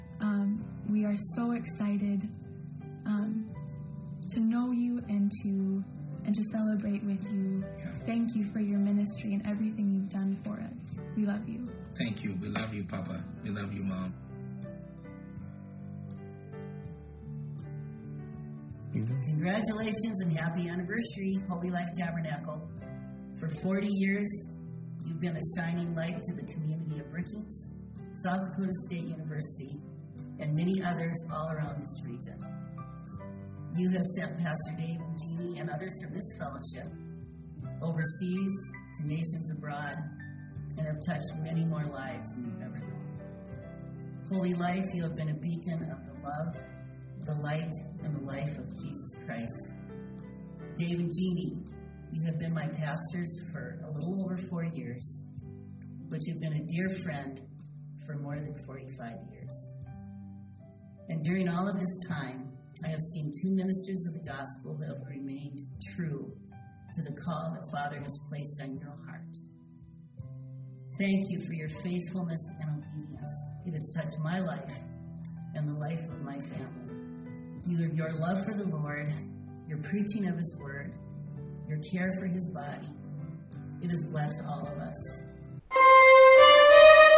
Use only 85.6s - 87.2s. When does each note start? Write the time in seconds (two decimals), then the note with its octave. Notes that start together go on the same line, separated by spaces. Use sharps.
85.72 C5
86.38 D5
86.71 D#5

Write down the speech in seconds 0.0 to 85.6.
Um, we are so excited um, to know you and to and to celebrate with you. Thank you for your ministry and everything you've done for us. We love you. Thank you. We love you, Papa. We love you, Mom. Congratulations and happy anniversary, Holy Life Tabernacle. For 40 years, you've been a shining light to the community of Brookings, South Dakota State University, and many others all around this region. You have sent Pastor Dave Jeannie and others from this fellowship overseas to nations abroad and have touched many more lives than you've ever known. Holy Life, you have been a beacon of the love, the light, and the life of Jesus Christ. Dave and Jeannie, you have been my pastors for a little over four years, but you've been a dear friend for more than 45 years. And during all of this time, I have seen two ministers of the gospel who have remained true to the call that Father has placed on your heart. Thank you for your faithfulness and obedience. It has touched my life and the life of my family. Either your love for the Lord, your preaching of His word, your care for His body, it has blessed all of us.